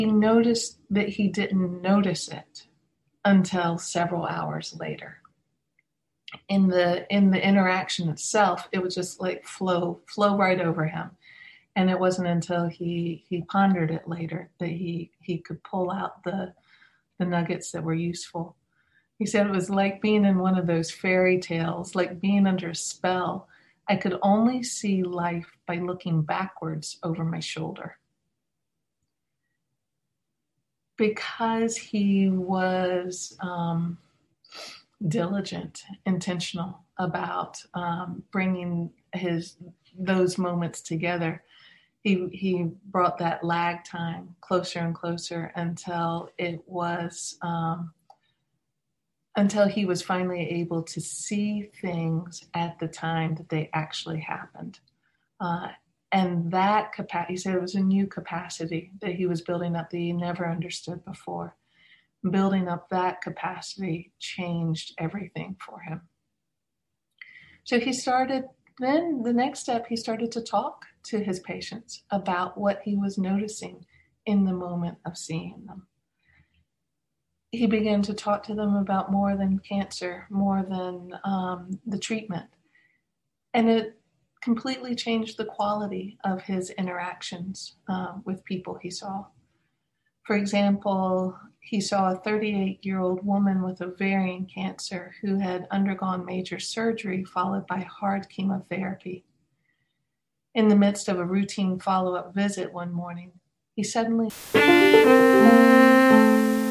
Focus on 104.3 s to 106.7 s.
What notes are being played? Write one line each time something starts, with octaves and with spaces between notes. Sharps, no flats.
D4 A4
F4
G4
A4
C4 A#4
A#4
G4
A3
A#3
A3